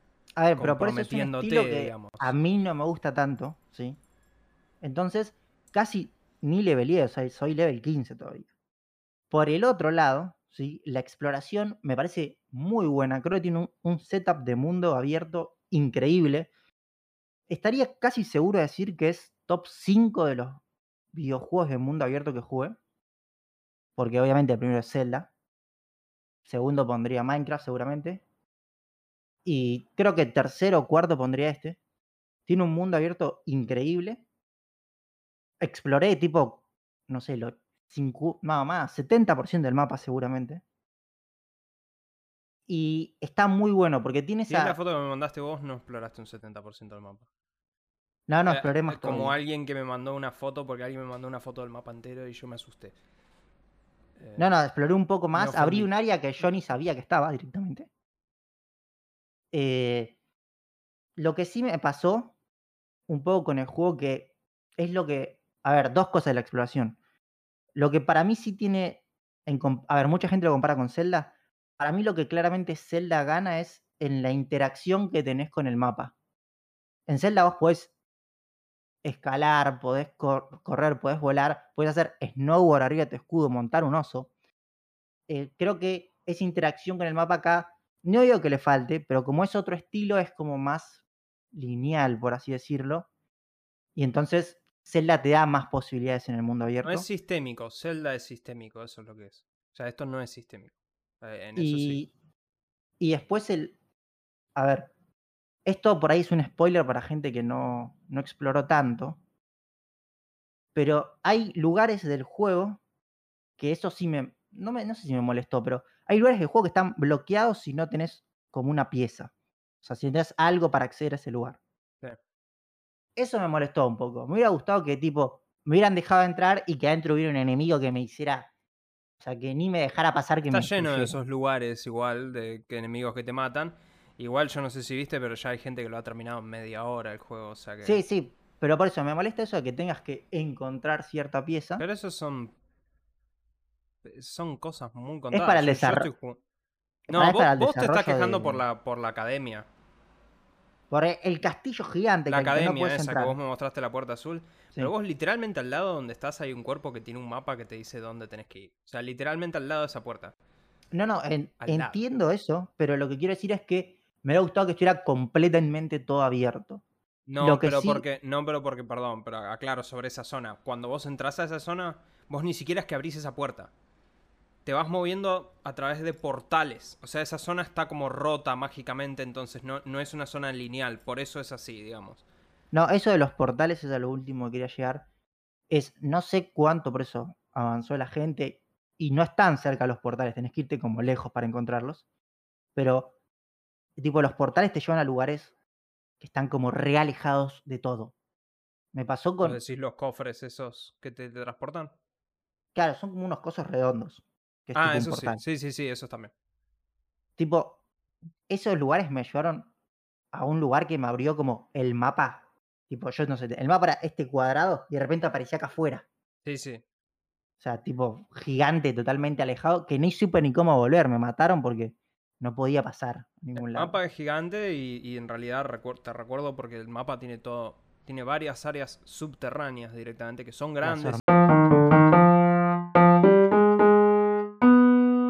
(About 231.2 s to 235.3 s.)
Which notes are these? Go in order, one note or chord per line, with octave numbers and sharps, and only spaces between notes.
F3
D#3
D3
D#3
F3
F3
G3
G#3
G#3
B3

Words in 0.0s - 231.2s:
A ver, pero por eso es un comprometiéndote, estilo que digamos. a mí no me gusta tanto, ¿sí? Entonces, casi ni leveleé, o sea, soy level 15 todavía. Por el otro lado, ¿sí? La exploración me parece muy buena. Creo que tiene un, un setup de mundo abierto increíble. Estaría casi seguro de decir que es top 5 de los videojuegos de mundo abierto que jugué. Porque obviamente el primero es Zelda. Segundo pondría Minecraft seguramente. Y creo que tercero o cuarto pondría este. Tiene un mundo abierto increíble. Exploré tipo, no sé, lo, cincu- nada más, 70% del mapa seguramente. Y está muy bueno porque tiene Si es la esa... foto que me mandaste vos, no exploraste un 70% del mapa. No, no, exploré más Como todavía. alguien que me mandó una foto, porque alguien me mandó una foto del mapa entero y yo me asusté. Eh, No, no, exploré un poco más. Abrí un área que yo ni sabía que estaba directamente. Eh, lo que sí me pasó un poco con el juego que es lo que... A ver, dos cosas de la exploración. Lo que para mí sí tiene... En, a ver, mucha gente lo compara con Zelda. Para mí lo que claramente Zelda gana es en la interacción que tenés con el mapa. En Zelda vos podés escalar, podés cor- correr, podés volar, podés hacer snowboard arriba de tu escudo, montar un oso. Eh, creo que esa interacción con el mapa acá, no digo que le falte, pero como es otro estilo, es como más lineal, por así decirlo. Y entonces Zelda te da más posibilidades en el mundo abierto. No es sistémico, Zelda es sistémico, eso es lo que es. O sea, esto no es sistémico. Eh, en eso sí. y, y después el... A ver, esto por ahí es un spoiler para gente que no, no exploró tanto. Pero hay lugares del juego que eso sí me no, me... no sé si me molestó, pero hay lugares del juego que están bloqueados si no tenés como una pieza. O sea, si tenés algo para acceder a ese lugar. Sí. Eso me molestó un poco. Me hubiera gustado que, tipo, me hubieran dejado entrar y que adentro hubiera un enemigo que me hiciera. O sea, que ni me dejara pasar que Está me. lleno de esos lugares igual, de que enemigos que te matan. Igual yo no sé si viste, pero ya hay gente que lo ha terminado en media hora el juego. O sea que... Sí, sí, pero por eso me molesta eso de que tengas que encontrar cierta pieza. Pero eso son. Son cosas muy contadas. Es para el desarrollo. No, vos, te estás quejando por, la, por la academia. Por el castillo gigante. La academia esa que vos me mostraste la puerta azul. Pero vos literalmente al lado donde estás hay un cuerpo que tiene un mapa que te dice dónde tenés que ir. O sea, literalmente al lado de esa puerta. No, no, entiendo eso, pero lo que quiero decir es que me hubiera gustado que estuviera completamente todo abierto. No, pero porque, no, pero porque, perdón, pero aclaro sobre esa zona. Cuando vos entras a esa zona, vos ni siquiera es que abrís esa puerta te vas moviendo a través de portales. O sea, esa zona está como rota mágicamente, entonces no, no es una zona lineal, por eso es así, digamos. No, eso de los portales es a lo último que quería llegar. Es, no sé cuánto por eso avanzó la gente y no están cerca los portales, tenés que irte como lejos para encontrarlos. Pero, tipo, los portales te llevan a lugares que están como realejados de todo. Me pasó con... decís los cofres esos que te transportan? Claro, son como unos cosas redondos ah, eso sí. Sí, sí, sí, eso también. Tipo, esos lugares me llevaron a un lugar que me abrió como el mapa. Tipo, yo no sé, el mapa era este cuadrado y de repente aparecía acá afuera. Sí, sí. O sea, tipo, gigante, totalmente alejado, que ni supe ni cómo volver. Me mataron porque no podía pasar a ningún lado. El mapa es gigante y, en realidad te recuerdo porque el mapa tiene todo, tiene varias áreas subterráneas directamente que son grandes